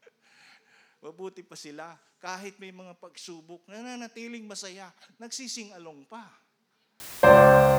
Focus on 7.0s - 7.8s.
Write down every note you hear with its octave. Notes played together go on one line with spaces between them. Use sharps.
C#2 C5 D5